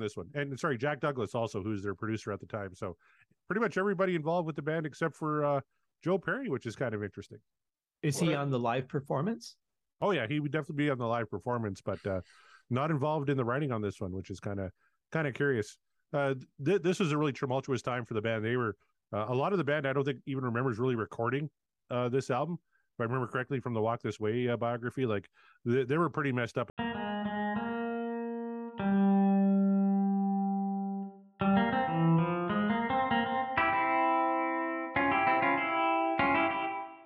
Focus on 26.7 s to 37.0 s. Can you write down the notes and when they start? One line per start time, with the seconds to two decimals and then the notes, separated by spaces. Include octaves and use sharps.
26.79 A#3
26.95 G#3
27.25 G#3
27.56 A#3
28.80 G3
31.41 G3
31.57 A#3
31.73 C4
31.88 E3
32.18 F3
32.49 G#3
32.70 A#3
32.90 C4
33.11 A#3
33.26 C4
33.57 E4 G4
33.73 C4 E4
34.96 C#4 F4
35.11 E4 G4
35.27 C4 E4
35.42 C#4 F4
35.57 E4 G4
36.19 C#4 F4
36.35 E4 G4
36.50 E4 G4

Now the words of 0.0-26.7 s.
this one, and sorry, Jack Douglas also, who's their producer at the time. So pretty much everybody involved with the band except for uh, Joe Perry, which is kind of interesting. Is he on the live performance? Oh yeah, he would definitely be on the live performance, but uh, not involved in the writing on this one, which is kind of kind of curious. Uh, th- this was a really tumultuous time for the band. They were uh, a lot of the band. I don't think even remembers really recording uh, this album. If I remember correctly from the Walk This Way uh, biography, like they, they, were pretty messed up